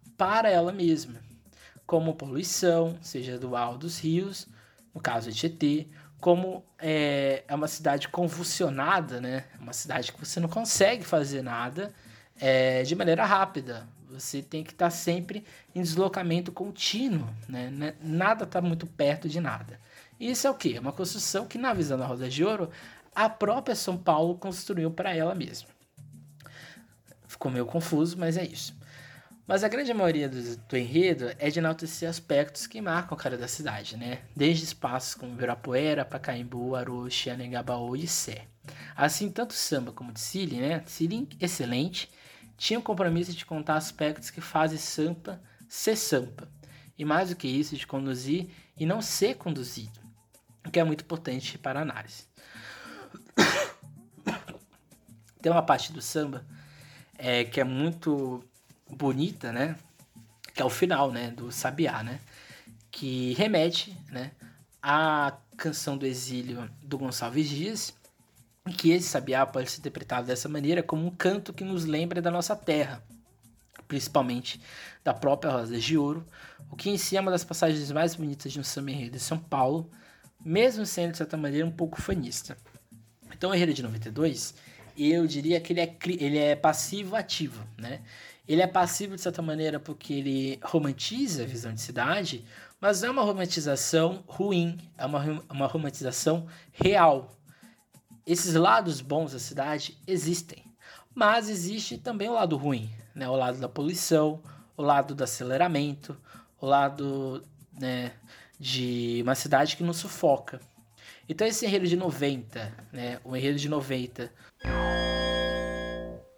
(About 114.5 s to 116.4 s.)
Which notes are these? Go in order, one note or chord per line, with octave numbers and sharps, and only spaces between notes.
A#1 C4 G#6